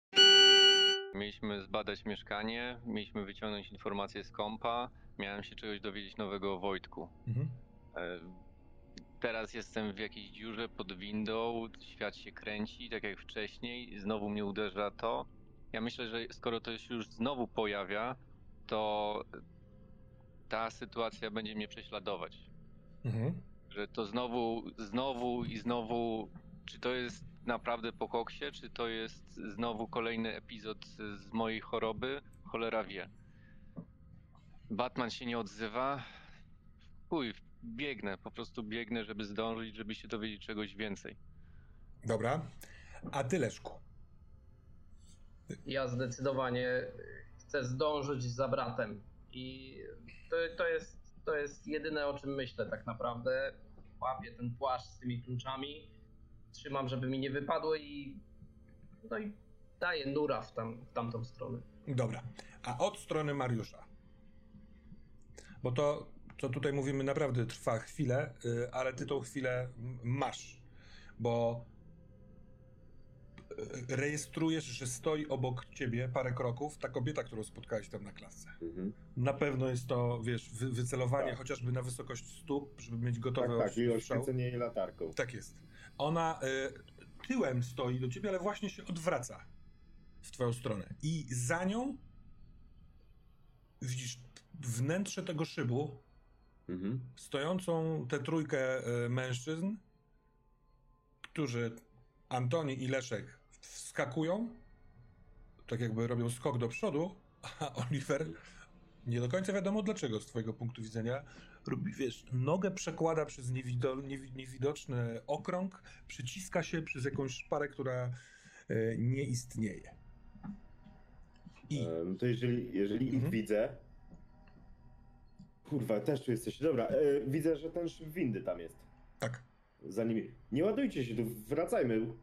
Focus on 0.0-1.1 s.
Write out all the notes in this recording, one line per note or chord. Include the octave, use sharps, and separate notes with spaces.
G4 F#6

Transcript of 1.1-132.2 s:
Mieliśmy zbadać mieszkanie, mieliśmy wyciągnąć informacje z kompa, miałem się czegoś dowiedzieć nowego o Wojtku. Mhm. E, Teraz jestem w jakiejś dziurze pod windą, świat się kręci, tak jak wcześniej, znowu mnie uderza to. Ja myślę, że skoro to się już znowu pojawia, to ta sytuacja będzie mnie prześladować. Mhm. Że to znowu, znowu i znowu, czy to jest naprawdę po koksie, czy to jest znowu kolejny epizod z mojej choroby, cholera wie. Batman się nie odzywa. Chuj, biegnę, po prostu biegnę, żeby zdążyć, żeby się dowiedzieć czegoś więcej. Dobra. A ty, Leszku? Ja zdecydowanie chcę zdążyć za bratem. I to, to, jest, to jest jedyne, o czym myślę tak naprawdę. Łapię ten płaszcz z tymi kluczami, trzymam, żeby mi nie wypadło i no i daję nura w, tam, w tamtą stronę. Dobra. A od strony Mariusza. Bo to, co tutaj mówimy, naprawdę trwa chwilę, y, ale ty tą chwilę masz. Bo rejestrujesz, że stoi obok ciebie parę kroków ta kobieta, którą spotkałeś tam na klasce. Mhm. Na pewno jest to, wiesz, wy, wycelowanie Tak. chociażby na wysokość stóp, żeby mieć gotowe Tak, tak, i oświecenie latarką. Tak jest. Ona y, tyłem stoi do ciebie, ale właśnie się odwraca w twoją stronę. I za nią widzisz wnętrze tego szybu, Mhm. stojącą tę trójkę y, mężczyzn, którzy Antoni i Leszek wskakują, tak jakby robią skok do przodu, a Oliver nie do końca wiadomo dlaczego z twojego punktu widzenia robi, wiesz, nogę przekłada przez niewido, niewi, niewidoczny okrąg, przyciska się przez jakąś szparę, która e, nie istnieje. I E, No to jeżeli, jeżeli ich Mhm. widzę. Kurwa, też tu jesteś. Dobra, e, widzę, że ten szyb windy tam jest. tak, Za nimi. Nie ładujcie się tu, wracajmy.